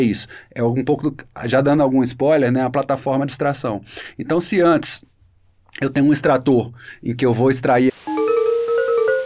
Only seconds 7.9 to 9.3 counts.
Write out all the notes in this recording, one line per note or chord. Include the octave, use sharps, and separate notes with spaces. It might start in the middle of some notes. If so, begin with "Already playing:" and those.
D#4
A4
A#4
A4
A#4
A#4
C5
A#4
A4
C5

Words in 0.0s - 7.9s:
é isso? É um pouco, do, já dando algum spoiler, né? A plataforma de extração. Então, se antes eu tenho um extrator em que eu vou extrair